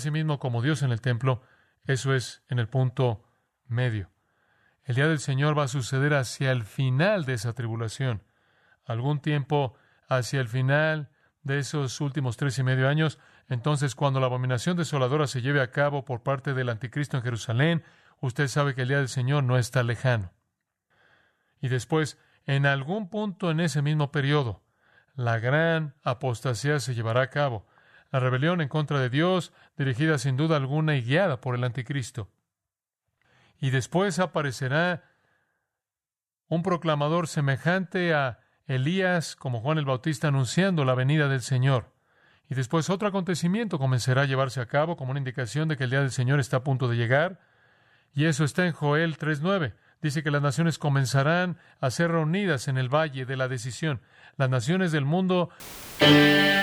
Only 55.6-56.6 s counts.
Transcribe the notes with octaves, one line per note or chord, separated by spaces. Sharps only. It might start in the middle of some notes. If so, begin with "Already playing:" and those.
D3 G3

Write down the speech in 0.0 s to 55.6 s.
sí mismo como Dios en el templo, eso es en el punto medio. El día del Señor va a suceder hacia el final de esa tribulación. Algún tiempo hacia el final de esos últimos tres y medio años, entonces cuando la abominación desoladora se lleve a cabo por parte del anticristo en Jerusalén, usted sabe que el día del Señor no está lejano. Y después, en algún punto en ese mismo periodo, la gran apostasía se llevará a cabo, la rebelión en contra de Dios, dirigida sin duda alguna y guiada por el anticristo y después aparecerá un proclamador semejante a Elías como Juan el Bautista anunciando la venida del Señor. Y después otro acontecimiento comenzará a llevarse a cabo como una indicación de que el día del Señor está a punto de llegar. Y eso está en Joel 3.9. Dice que las naciones comenzarán a ser reunidas en el valle de la decisión. Las naciones del mundo